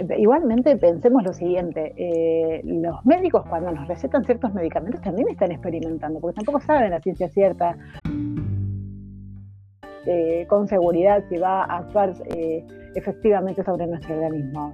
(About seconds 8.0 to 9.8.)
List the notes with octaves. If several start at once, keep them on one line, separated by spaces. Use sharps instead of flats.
A#1 D4
G1